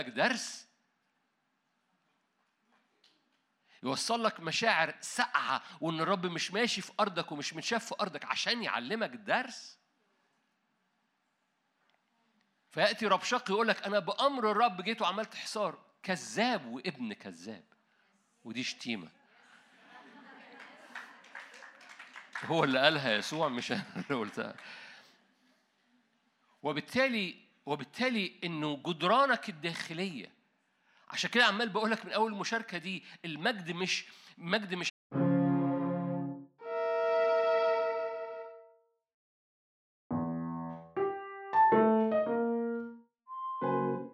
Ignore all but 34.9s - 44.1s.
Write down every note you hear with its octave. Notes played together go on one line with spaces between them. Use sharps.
C#3 F3
A#4 E5
E2
G4
A5
A3
D#5
A#3
C6
C#3 F#3 A#3 B4 C5 G#5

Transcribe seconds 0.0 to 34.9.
درس. يوصل لك مشاعر ساقعة وإن الرب مش ماشي في أرضك ومش متشاف في أرضك عشان يعلمك درس. فيأتي رب شق يقول لك أنا بأمر الرب جيت وعملت حصار. كذاب وابن كذاب. ودي شتيمة. هو اللي قالها يسوع مش أنا اللي قلتها. وبالتالي وبالتالي إنه جدرانك الداخلية. عشان كده عمال بقول لك من أول المشاركة دي المجد مش المجد مش